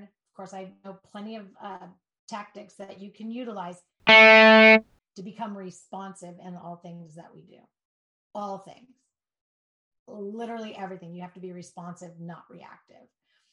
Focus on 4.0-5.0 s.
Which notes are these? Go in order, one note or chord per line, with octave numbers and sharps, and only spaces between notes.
A3